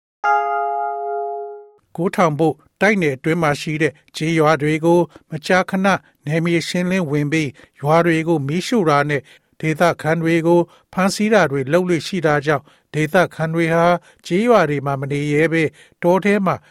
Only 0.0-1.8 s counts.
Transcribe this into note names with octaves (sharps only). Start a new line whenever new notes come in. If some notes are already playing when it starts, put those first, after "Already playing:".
G#4 F5